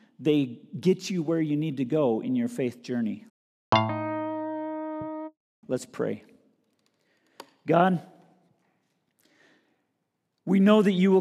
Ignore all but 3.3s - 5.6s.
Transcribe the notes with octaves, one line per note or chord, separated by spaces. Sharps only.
A2 F5
D#4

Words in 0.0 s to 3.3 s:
they get you where you need to go in your faith journey.